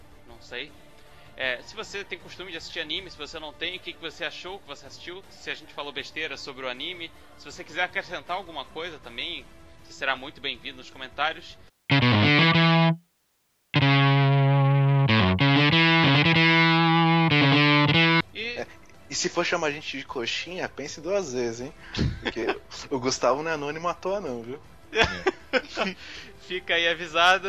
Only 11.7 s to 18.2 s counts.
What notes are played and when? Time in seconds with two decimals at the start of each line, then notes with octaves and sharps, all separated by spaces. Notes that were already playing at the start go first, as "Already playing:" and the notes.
11.91 C#3
12.02 B2
12.12 G#2
12.23 D3
12.39 E3
12.54 E3
13.76 D3
13.82 C#3
15.09 A2
15.20 F#2
15.40 C#3
15.56 D3
15.72 E3
16.04 C#3
16.15 D3
16.25 E3
16.36 E3
17.31 D3
17.41 C#3
17.52 D3
17.88 D3
17.94 E3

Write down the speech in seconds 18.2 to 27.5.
E E se for chamar a gente de coxinha, pense duas vezes, hein? Porque o Gustavo não é anônimo à toa, não, viu? fica aí avisado.